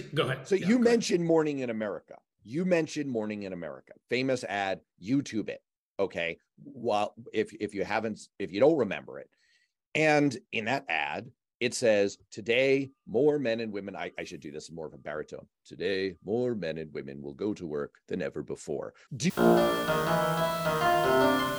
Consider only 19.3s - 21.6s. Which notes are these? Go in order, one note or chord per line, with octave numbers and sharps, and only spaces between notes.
A#1
D4
D#3
E3
E4
D#3
F4
C3
D4
C6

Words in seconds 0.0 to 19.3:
You, go ahead. So yeah, you mentioned ahead. Morning in America. You mentioned Morning in America. Famous ad. YouTube it. Okay. Well, if if you haven't, if you don't remember it, and in that ad, it says today more men and women I, I, should do this in more of a baritone today more men and women will go to work than ever before do